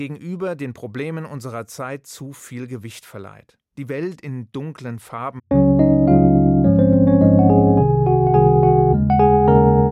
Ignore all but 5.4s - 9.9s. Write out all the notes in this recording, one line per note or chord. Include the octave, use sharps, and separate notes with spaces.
C#2 C#3 F#3 C#4 C#5
D#4 D#5
C#2 C#3 F#3 F4 F5
A#1 G#2 F3 G#3 C#4 C#5
C4 C5
C4 C5
C#4 C#5
A#1 G#2 F3 G#3 D#4 D#5
F#5
G#4 G#5
C2 C3 D#3 G#4 G#5
F#4 F#5
F#5
C2 C3 D#3 G#4 G#5
F#4 F#5
D#2 C#3 G#3
F#5
G#4 G#5
D#2 C#3 G#3 A#4 A#5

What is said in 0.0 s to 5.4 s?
Gegenüber den Problemen unserer Zeit zu viel Gewicht verleiht, die Welt in dunklen Farben